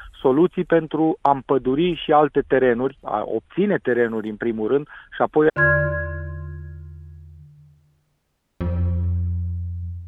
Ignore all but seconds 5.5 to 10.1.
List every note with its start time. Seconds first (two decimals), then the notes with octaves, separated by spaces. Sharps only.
5.56 E2 D3 F4 C6 F6 G#6
8.61 F2